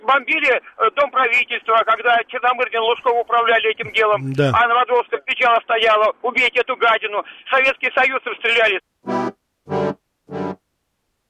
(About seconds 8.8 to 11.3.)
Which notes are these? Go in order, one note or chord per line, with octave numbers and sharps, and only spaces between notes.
B2 G3 B3 E4 G4
F#2 D3 G3
F#2 D3 G3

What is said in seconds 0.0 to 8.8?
бомбили э, дом правительства, когда Черномырдин Лужков управляли этим делом, да. а Новодворская кричала, стояла, убейте эту гадину. Советский Союз расстреляли,